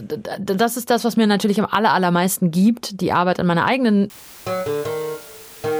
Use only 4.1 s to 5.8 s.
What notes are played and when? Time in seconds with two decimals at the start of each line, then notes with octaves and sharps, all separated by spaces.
4.47 F#3
4.66 D3
4.85 D#3
5.64 D#3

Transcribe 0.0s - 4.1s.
das ist das, was mir natürlich am aller, allermeisten gibt, die Arbeit an meiner eigenen